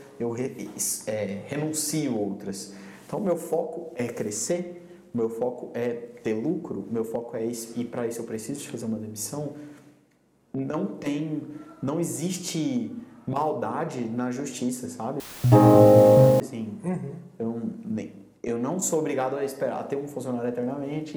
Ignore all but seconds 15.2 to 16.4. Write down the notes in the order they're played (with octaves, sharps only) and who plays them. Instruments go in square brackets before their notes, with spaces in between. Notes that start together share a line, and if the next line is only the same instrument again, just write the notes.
[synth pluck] B2
[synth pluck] A#2 [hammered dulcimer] D#3 G#3 C4
[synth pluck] A2
A#2
C3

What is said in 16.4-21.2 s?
Assim, eu, nem- eu não sou obrigado a esperar ter um funcionário eternamente.